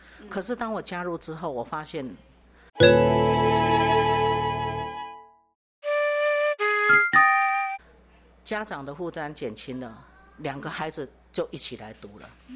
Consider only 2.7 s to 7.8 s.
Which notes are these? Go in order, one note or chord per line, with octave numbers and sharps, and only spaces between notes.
D#1 E4 A4 B4 C#5 G#5 B5 E7
D5
G#4
F6 C7
G5 D#6 A6 A#6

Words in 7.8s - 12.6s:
家长的负担减轻了，两个孩子就一起来读了。